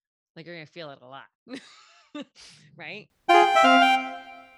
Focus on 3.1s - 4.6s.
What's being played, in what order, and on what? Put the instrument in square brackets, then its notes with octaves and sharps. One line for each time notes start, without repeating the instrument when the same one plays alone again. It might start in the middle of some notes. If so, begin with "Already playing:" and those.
[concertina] F4 G#4 G5
E5
C4 F5
G5